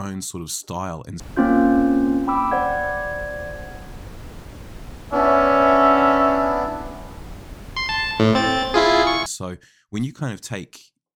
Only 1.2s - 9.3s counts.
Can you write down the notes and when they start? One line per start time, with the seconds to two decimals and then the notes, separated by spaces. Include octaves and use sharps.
1.37 A#3 C4 C#4 F4 G6
2.27 G5 B5 D6 E6
2.51 C5 D5 F#5 G#6
5.13 B3 C#4 D4 E4 E5
7.76 C6
7.89 A5
8.20 A2
8.35 C4 A6
8.74 E4 F4 G#4
9.07 C#6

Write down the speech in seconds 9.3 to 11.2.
so when you kind of take